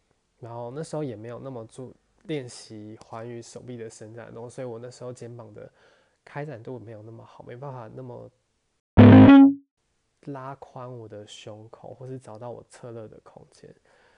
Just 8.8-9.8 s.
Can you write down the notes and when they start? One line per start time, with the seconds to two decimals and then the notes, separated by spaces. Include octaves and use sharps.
8.98 G#2 B3
9.12 C4
9.28 C#4